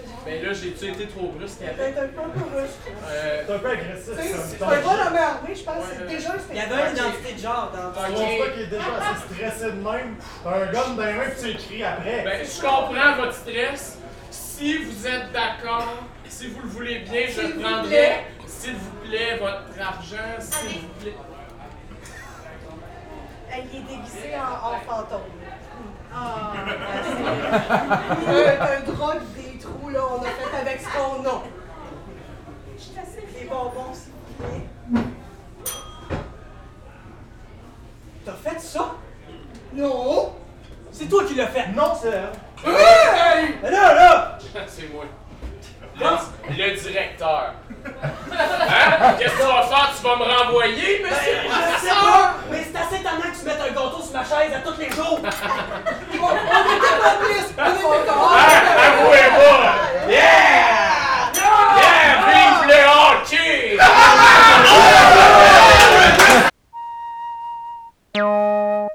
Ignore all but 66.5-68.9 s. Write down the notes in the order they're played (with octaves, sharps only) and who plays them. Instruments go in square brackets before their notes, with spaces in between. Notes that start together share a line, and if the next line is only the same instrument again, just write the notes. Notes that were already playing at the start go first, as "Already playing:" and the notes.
[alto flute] A#5
[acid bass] G#3 [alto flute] D#5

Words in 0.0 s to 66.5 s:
Mais là, j'ai-tu été trop brusque? Avec? Peut-être un peu brusque. Euh, C'est un peu agressif. C'est ton un jeu. bon homme armé, je pense. C'est Ouais. déjà un Il y avait une identité de genre dans Je pense pas qu'il est déjà assez stressé de même? T'as un gun dans les mains pis tu écris après. ben, je comprends votre stress. Si vous êtes d'accord, si vous le voulez bien, je prendrai, s'il vous plaît, votre argent, s'il vous plaît. Elle y est déguisée en, en fantôme. Ah, c'est un drogue là, on a fait avec ce qu'on a. Des bonbons, s'il vous plaît. T'as fait ça? Non! C'est toi qui l'as fait! Non, c'est elle. Mais là, là! C'est moi. Le, le directeur. Hein? Qu'est-ce que tu vas faire? Tu vas me renvoyer, monsieur? le Je sais professeur? pas! Mais c'est assez étonnant que tu mettes un gâteau sur ma chaise à tous les jours! On, on était pas plus! On était pas Hein? Avouez pas! Yeah! Yeah! Vive le hockey!